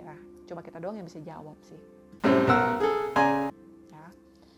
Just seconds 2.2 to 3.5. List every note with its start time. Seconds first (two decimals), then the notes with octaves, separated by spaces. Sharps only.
2.24 F#2 A2 C3 G3 C4
2.47 B1 A#4 F#5 E6 F6
2.80 G#4 A4
3.16 C#3 D5 G#5 A#5 C6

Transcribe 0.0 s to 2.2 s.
Ya cuma kita doang yang bisa jawab sih.